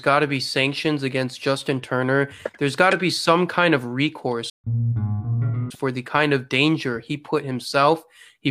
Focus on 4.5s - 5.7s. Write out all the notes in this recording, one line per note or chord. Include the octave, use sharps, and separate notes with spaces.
A#2
G#2
A#2
C#3
B2